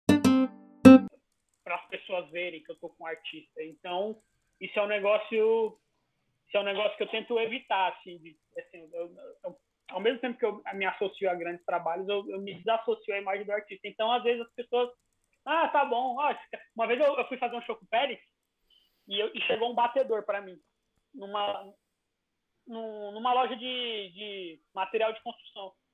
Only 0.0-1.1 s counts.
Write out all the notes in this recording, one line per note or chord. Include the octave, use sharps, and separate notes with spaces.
D4
C4
C4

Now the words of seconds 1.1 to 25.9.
para as pessoas verem que eu tô com artista. Então, isso é um negócio, isso é um negócio que eu tento evitar, assim, de, assim eu, eu, ao mesmo tempo que eu me associo a grandes trabalhos, eu, eu me desassocio à imagem do artista. Então, às vezes, as pessoas ah, tá bom. uma vez eu, eu, fui fazer um show com o Pérez e, e chegou um batedor para mim numa, numa loja de, de material de construção.